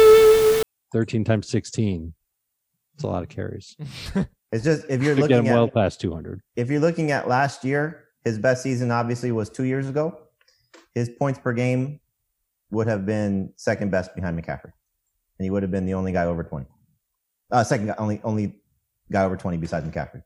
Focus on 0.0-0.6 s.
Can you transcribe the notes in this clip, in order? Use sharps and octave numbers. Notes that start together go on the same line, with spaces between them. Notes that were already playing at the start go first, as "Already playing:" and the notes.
Already playing: A4